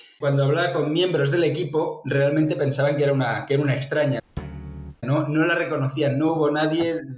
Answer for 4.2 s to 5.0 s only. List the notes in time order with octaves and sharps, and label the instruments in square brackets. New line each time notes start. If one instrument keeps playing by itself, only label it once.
[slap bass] D2 C#3 F#3